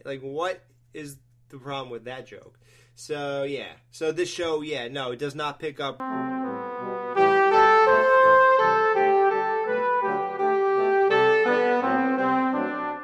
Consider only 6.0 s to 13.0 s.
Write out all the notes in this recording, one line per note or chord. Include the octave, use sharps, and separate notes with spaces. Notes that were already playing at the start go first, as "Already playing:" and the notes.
Already playing: C4
C3 F#3 A3
A2 G3 B3
B2 G3
A2 E3 G3 G4
B2 G3 A4
B2 A3 C5
A2 E3 A3
C3 E3 G3 A4
D3 A3 G4
D3 G3 A4
B2 F#3 A3 B4
D3 F#3 A3 G4
D3 A3 G4
B2 A3
C3 G3 A4
D3 G3 B3
A2 F#3 A3 C4
C3 G3 C4
B2 F#3 A3 D4